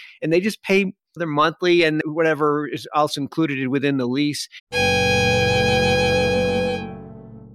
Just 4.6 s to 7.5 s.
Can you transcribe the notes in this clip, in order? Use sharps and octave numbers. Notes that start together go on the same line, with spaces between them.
F#1 A#2 A3 B4 G5 G#5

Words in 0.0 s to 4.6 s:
and they just pay their monthly and whatever is also included within the lease.